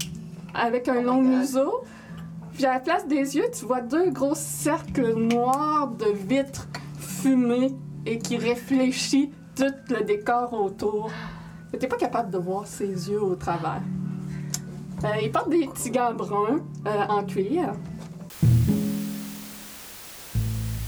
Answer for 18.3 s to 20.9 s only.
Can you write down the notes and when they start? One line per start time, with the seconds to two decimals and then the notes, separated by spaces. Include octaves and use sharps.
18.42 E1 A#2 E3
18.67 E3 G#3 B3 C#4
20.35 A1